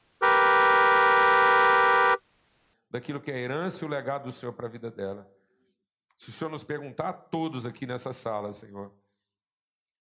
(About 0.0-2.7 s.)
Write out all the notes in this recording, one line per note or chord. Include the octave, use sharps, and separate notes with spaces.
G4 A#4 B4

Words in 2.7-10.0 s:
daquilo que é a herança e o legado do Senhor para a vida dela. Se o Senhor nos perguntar a todos aqui nessa sala, Senhor,